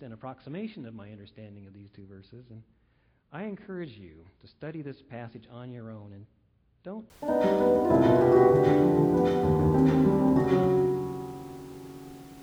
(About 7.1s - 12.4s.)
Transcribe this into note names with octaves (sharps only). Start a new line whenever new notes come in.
D4
B3 D#4
G3
B3
B3
F4
C2 E4
B2 F4
F#4
B3 G4
B3 F#4 G4
D3
D3
F3
D3
B3
B3
D#2
D#2
C4 G4
C4
G3
C4
C#3 F#4
F#3